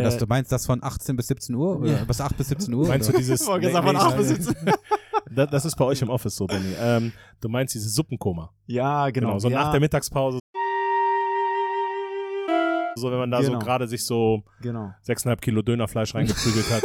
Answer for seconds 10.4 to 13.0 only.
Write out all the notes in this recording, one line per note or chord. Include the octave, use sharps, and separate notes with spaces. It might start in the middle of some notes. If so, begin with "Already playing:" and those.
G4 A#5
E4 F5